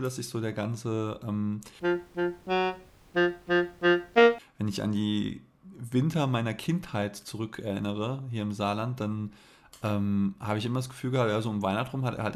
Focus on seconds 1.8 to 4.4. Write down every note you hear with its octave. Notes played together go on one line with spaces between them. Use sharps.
F3
F3
F#3
F3
F3
F3
A#3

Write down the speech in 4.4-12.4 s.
wenn ich an die Winter meiner Kindheit zurückerinnere, hier im Saarland, dann ähm, habe ich immer das Gefühl gehabt, ja, so um Weihnachten rum hat er halt